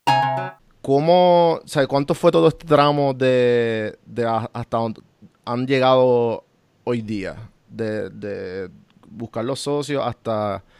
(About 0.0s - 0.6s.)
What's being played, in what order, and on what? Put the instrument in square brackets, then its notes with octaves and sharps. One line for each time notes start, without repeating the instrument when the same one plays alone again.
[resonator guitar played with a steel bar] C3 G#5 A#5
C3
F#3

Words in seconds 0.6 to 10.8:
¿Cómo, o sea, cuánto fue todo este tramo de, de hasta donde han llegado hoy día? De, de buscar los socios hasta